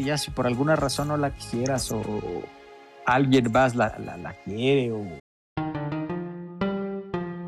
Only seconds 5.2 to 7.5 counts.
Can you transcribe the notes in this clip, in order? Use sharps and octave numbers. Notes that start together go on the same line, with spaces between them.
D#3
D3
D#3
F3
G3
F3